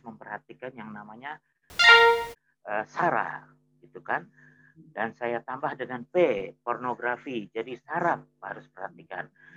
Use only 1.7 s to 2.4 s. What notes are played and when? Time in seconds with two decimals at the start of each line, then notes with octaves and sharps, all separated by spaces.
1.79 F5
1.84 A#5
1.89 A#4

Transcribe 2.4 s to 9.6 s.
uh, sara gitu kan dan saya tambah dengan P pornografi. Jadi saraf harus perhatikan.